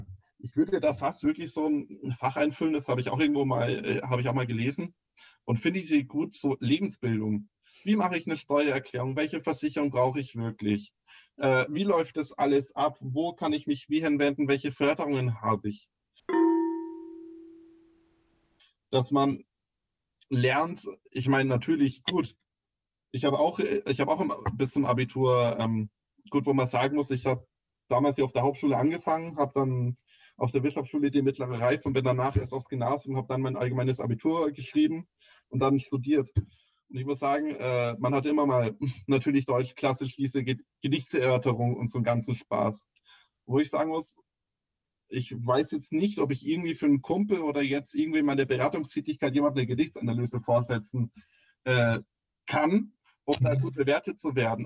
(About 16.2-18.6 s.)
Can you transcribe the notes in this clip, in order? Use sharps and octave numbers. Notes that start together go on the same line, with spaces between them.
E4 F#4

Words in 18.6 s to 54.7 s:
Dass man lernt, ich meine natürlich gut. Ich habe auch, ich habe auch bis zum Abitur, ähm, gut, wo man sagen muss, ich habe damals hier auf der Hauptschule angefangen, habe dann auf der Wirtschaftsschule die mittlere Reife und bin danach erst aufs Gymnasium, habe dann mein allgemeines Abitur geschrieben und dann studiert. Und ich muss sagen, äh, man hat immer mal natürlich Deutsch klassisch diese Gedichtserörterung und so einen ganzen Spaß. Wo ich sagen muss, ich weiß jetzt nicht, ob ich irgendwie für einen Kumpel oder jetzt irgendwie meine Beratungstätigkeit jemand eine Gedichtsanalyse vorsetzen äh, kann, um da gut bewertet zu werden.